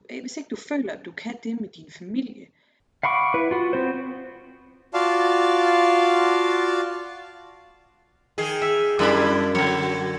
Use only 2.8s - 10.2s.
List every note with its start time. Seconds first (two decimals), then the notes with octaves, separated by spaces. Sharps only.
3.03 F5 F#5 B5 C#6 D6
3.34 E4 B4
3.51 F4 F#4
3.73 B3 C4 C5
4.94 F4 F#4 D5 F5 A5
8.38 D#3 G#4
8.62 E5
8.99 F#2 G3 D4 E4 F4 B5
9.55 D3 F#3 C#5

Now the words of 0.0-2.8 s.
øh, hvis ikke du føler, at du kan det med din familie,